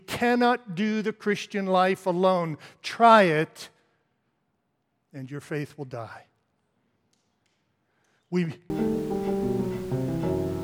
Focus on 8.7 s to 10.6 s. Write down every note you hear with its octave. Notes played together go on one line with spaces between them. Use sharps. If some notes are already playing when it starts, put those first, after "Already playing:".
Already playing: D#3 G3
A3
A3
G3
G3
B2
F#3
F#3
C3
E3
F#2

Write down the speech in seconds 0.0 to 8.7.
cannot do the Christian life alone. Try it, and your faith will die. We